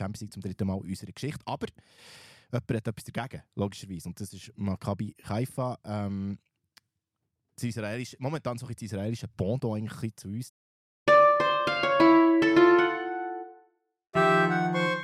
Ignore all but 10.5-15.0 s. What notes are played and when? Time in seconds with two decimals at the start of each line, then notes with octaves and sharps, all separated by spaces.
11.08 D5
11.40 C5
11.67 F5
11.83 C#5
12.00 E4
12.42 A4
12.56 F4
12.78 F#5
14.15 D#3 F3 G4 E5
14.50 F#5
14.74 C5 C6 C#6